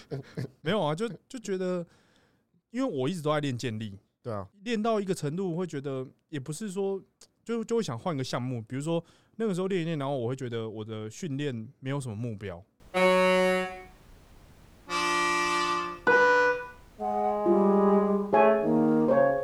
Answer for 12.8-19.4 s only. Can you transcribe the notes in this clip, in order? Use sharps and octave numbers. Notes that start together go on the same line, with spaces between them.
F#3
F3 D4
D3 B4
G#3 F#5
G3 F4
A3 G#4 C#5 G#5
D#3 A#3
C#3 C5 C#5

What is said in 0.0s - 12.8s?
没有啊，就就觉得，因为我一直都在练健力，对啊，练到一个程度，会觉得也不是说，就就会想换个项目。比如说那个时候练一练，然后我会觉得我的训练没有什么目标，